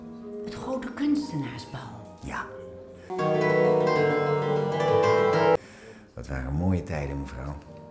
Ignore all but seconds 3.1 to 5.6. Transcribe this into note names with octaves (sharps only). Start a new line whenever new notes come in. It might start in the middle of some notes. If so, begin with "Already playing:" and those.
Already playing: F#3
D#3 C#5
A3
B4
F#3
A#3
G3
C5
D3
D3
A#3
G3
G3
E3
D5
A2
A2 C5
G3
E3 A#4